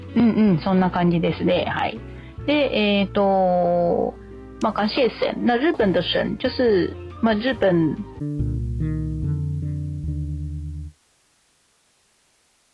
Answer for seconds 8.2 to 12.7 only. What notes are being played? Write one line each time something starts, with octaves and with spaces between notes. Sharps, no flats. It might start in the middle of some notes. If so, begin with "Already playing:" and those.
Already playing: D3
C2 A#2
D#3
F2 D3
D3
D#2 D3